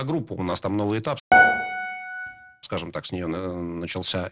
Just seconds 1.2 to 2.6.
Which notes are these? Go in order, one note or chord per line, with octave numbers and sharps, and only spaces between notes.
F#5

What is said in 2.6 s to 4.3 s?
скажем так, с нее на- начался.